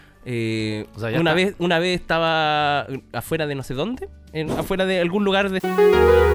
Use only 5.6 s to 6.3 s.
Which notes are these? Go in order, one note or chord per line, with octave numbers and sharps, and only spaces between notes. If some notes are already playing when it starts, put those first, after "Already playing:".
F#3 F#4
G#4
D#2 A#4
B4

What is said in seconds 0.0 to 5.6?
eh, O sea, ya una, está. vez, una vez estaba afuera de no sé dónde, en- afuera de algún lugar de